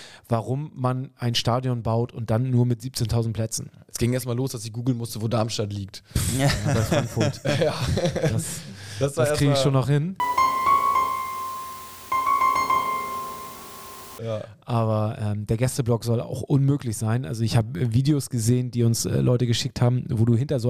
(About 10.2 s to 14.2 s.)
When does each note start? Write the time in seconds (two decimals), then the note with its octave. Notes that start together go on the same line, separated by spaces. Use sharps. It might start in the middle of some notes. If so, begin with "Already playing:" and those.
Already playing: B5
10.38 C6
10.66 C#6
10.95 C6
12.12 C6
12.26 C#6
12.41 C6
12.56 C6
12.70 C6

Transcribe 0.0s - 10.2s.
warum man ein Stadion baut und dann nur mit 17.000 Plätzen. Es ging erst mal los, dass ich googeln musste, wo Darmstadt liegt. Bei Frankfurt. Das, Das, das kriege ich schon noch hin.